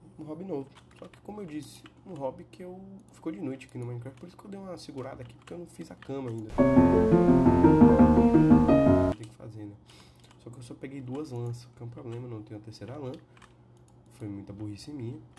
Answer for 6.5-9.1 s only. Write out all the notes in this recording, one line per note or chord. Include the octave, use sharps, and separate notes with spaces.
C3 C#5
F2
A3
F3
C3
F2
D#3 A#4
D#2
C5
D#2
A#3
D#3
D#2
C#3 D#5
F#2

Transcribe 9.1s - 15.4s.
eu tenho que fazer, né? Só que eu só peguei duas lãs, que é um problema, não tenho a terceira lã. Foi muita burrice minha.